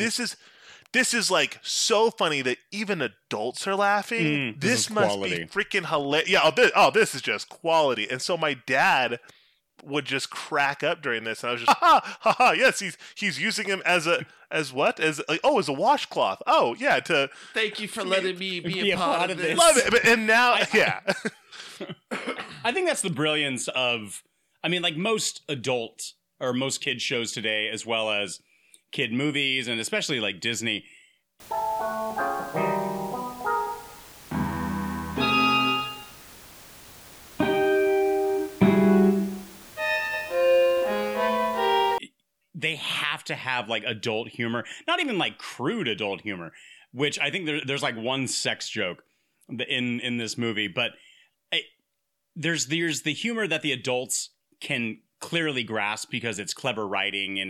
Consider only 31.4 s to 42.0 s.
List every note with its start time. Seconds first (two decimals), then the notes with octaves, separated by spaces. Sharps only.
31.51 A4 E5 G#5
31.79 A3 F#5
32.16 C#4 F4 G#4 G5 G#5
32.54 D#3 E3 F#3 G3 D#4
33.13 B3
33.44 G#4 A#4
34.31 E2 G2
35.16 C3 A3 G#5 D#6 F6
37.40 D#4 G4 G5
38.62 G3 E4 F#4 G#4
39.78 D#5 A5
40.29 F4 C5
40.84 G#3
41.15 A3 B4
41.53 G4 A#4